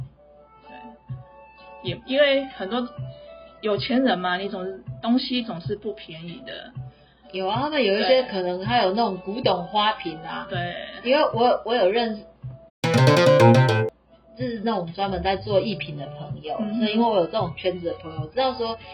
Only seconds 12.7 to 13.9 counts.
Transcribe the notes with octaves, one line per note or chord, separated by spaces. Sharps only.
E3
A#2
C3
D3
F3
D3
A#2
C3
A2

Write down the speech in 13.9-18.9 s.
就是那种专门在做艺品的朋友，所以因为我有这种圈子的朋友，知道说